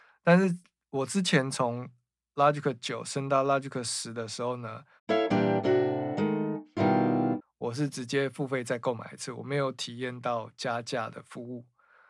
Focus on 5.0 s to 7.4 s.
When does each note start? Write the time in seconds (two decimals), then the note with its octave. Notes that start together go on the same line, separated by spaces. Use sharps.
5.09 E4 A4 C#5 E5 F5
5.30 A#2 E3 G3 D4 G4 D5
5.63 A2 C3 D4 F#4
6.17 D#3 G#3 A3
6.77 B2 D#3 G3 E4 F4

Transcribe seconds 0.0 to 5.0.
但是我之前从 Logic 九升到 Logic 十的时候呢，